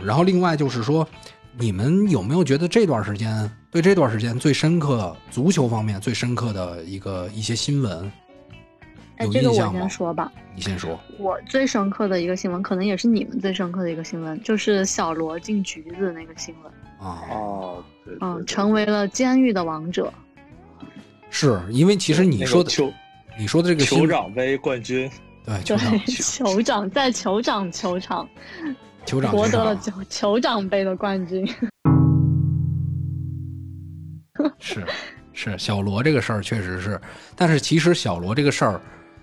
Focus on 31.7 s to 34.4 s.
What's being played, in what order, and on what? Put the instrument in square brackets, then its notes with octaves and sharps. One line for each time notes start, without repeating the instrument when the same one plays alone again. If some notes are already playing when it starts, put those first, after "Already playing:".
[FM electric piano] F#2 C3 D#3